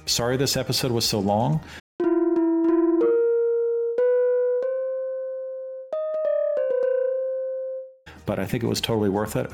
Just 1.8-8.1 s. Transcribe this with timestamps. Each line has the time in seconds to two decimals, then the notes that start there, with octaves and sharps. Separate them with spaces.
2.00 F4
2.04 E4
2.36 E4
2.64 E4
2.69 F4
3.01 A#4
3.98 B4
4.63 C5
5.93 D#5
6.14 D#5
6.25 D5
6.57 C5
6.70 B4
6.83 C5